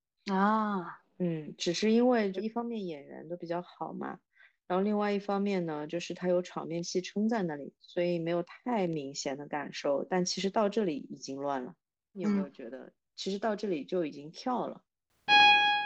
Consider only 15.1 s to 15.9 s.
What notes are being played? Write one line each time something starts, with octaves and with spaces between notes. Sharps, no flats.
G#5